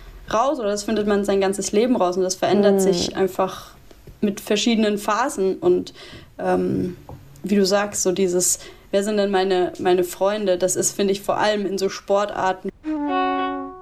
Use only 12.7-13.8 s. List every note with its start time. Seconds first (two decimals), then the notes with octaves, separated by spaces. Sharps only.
12.85 D#4
12.97 D4
13.09 C#4 F#4